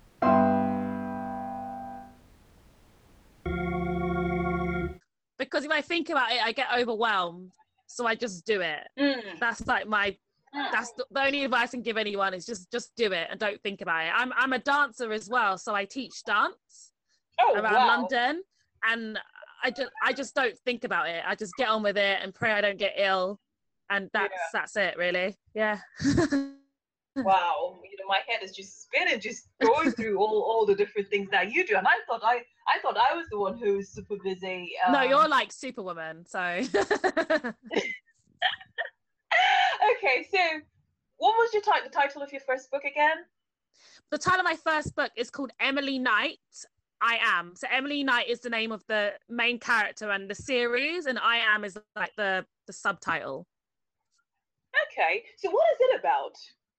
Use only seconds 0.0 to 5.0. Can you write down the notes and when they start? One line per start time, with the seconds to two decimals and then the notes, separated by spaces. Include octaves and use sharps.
0.22 G2 B3 E5 C6
3.46 D2 F3 F#4 F5 C#6